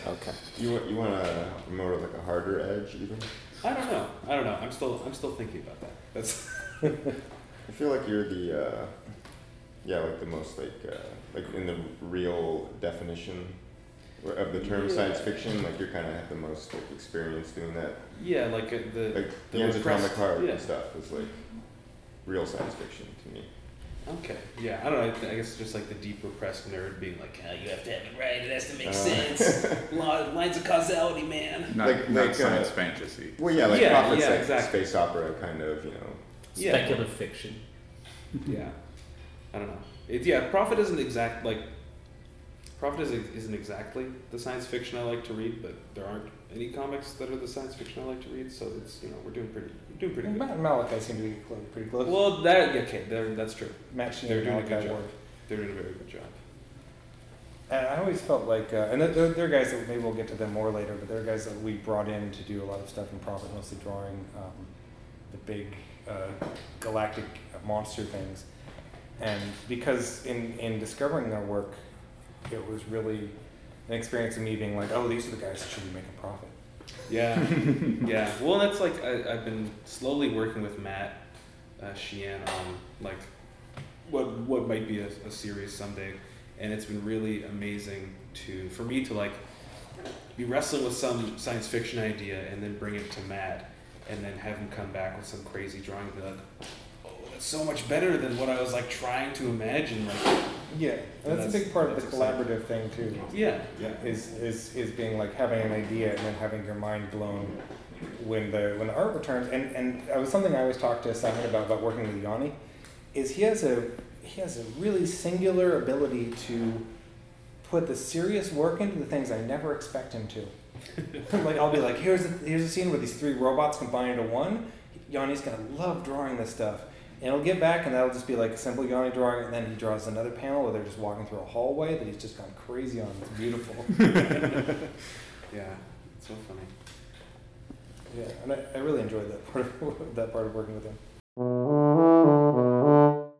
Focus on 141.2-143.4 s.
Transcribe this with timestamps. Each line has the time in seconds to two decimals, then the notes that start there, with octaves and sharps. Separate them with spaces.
141.37 B2
141.66 D3
141.95 E3
142.24 D3
142.53 B2
142.82 D3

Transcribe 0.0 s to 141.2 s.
Okay. You want you want a more of like a harder edge even? I don't know. I don't know. I'm still I'm still thinking about that. That's. I feel like you're the uh, yeah, like the most like uh, like in the real definition of the term Yeah. science fiction. Like you're kind of have the most like experience doing that. Yeah, like uh, the Like the Jan's Atomic Heart yeah. and stuff is like real science fiction to me. Okay. Yeah, I don't know. I, th- I guess it's just like the deep repressed nerd being like, "Ah, you have to have it right. It has to make Uh. sense. Li- Lines of causality, man. Not, Like- not like, science uh, fantasy. Well, yeah, like Yeah, prophets, yeah, like exactly. space opera kind of, you know. Yeah. Speculative fiction. yeah. I don't know. It, yeah, Prophet isn't exact like. Prophet isn't, isn't exactly the science fiction I like to read, but there aren't any comics that are the science fiction I like to read, so it's you know we're doing pretty we're doing pretty good. Matt and Malachi seem to be close, pretty close. Well, that okay, that's true. Sheean they're doing a good Malachi job. work. They're doing a very good job. And I always felt like, uh, and they're, they're guys that maybe we'll get to them more later, but they're guys that we brought in to do a lot of stuff in Prophet, mostly drawing um, the big uh, galactic monster things. And because in, in discovering their work, it was really an experience of me being like, oh, these are the guys that should be making Prophet. Yeah, yeah. Well, that's like I, I've been slowly working with Matt uh, Sheean on like what what might be a, a series someday, and it's been really amazing to for me to like be wrestling with some science fiction idea and then bring it to Matt, and then have him come back with some crazy drawing and be like, that's so much better than what I was like trying to imagine. Like, Yeah, and that's, a big part of the that's exciting. collaborative thing too. Yeah, yeah. Is is is being like having an idea and then having your mind blown when the when the art returns. And and it was something I always talk to Simon about about working with Yanni, is he has a he has a really singular ability to put the serious work into the things I never expect him to. like I'll be like, here's a, here's a scene where these three robots combine into one. Yanni's gonna love drawing this stuff. And he'll get back and that'll just be like a simple Yanni drawing, and then he draws another panel where they're just walking through a hallway that he's just gone crazy on. It's beautiful. yeah, it's so funny. yeah, and I, I really enjoyed that part of that part of working with him.